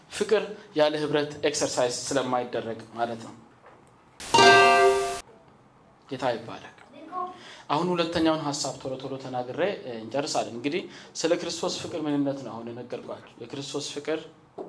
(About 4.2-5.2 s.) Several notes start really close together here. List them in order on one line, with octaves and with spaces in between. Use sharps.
A#5 G4 F5 C5